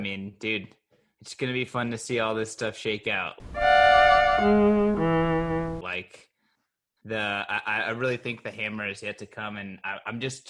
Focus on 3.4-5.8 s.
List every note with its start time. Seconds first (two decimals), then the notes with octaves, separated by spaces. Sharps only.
3.58 D5 F5 F#5
4.42 G#3
4.98 E3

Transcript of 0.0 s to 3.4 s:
mean, dude, it's gonna be fun to see all this stuff shake out.